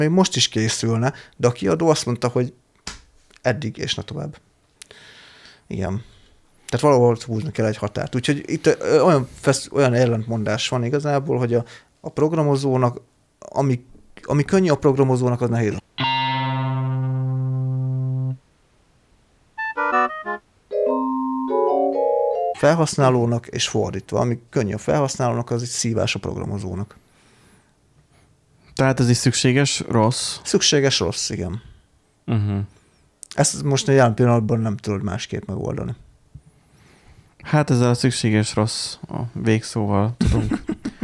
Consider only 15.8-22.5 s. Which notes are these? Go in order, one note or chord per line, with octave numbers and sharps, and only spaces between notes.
C3 A#5
A5
D4 A#4 B4
B3 F#4 D5 E6
D#5
G#3 F4
G#4 B4 C5 D5 D#5
C4 A#5 C6
F#4 G#4 A4 C#5 G#5 B5
C#4 G4 C#5 D5 F5 F#5
A#4 B4 C#5 D#5 G#5
A4 C5 F5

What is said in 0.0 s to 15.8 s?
még most is készülne, de a kiadó azt mondta, hogy eddig és ne tovább. Igen. Tehát valahol húzni kell egy határt. Úgyhogy itt olyan, fesz, olyan ellentmondás van igazából, hogy a, a programozónak, ami, ami könnyű a programozónak, az nehéz a